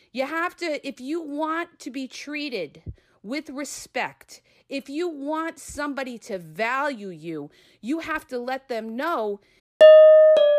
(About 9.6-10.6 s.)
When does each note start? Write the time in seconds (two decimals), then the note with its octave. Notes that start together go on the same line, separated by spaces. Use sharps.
9.81 D#5
10.37 D5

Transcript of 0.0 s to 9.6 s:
You have to, if you want to be treated with respect, if you want somebody to value you, you have to let them know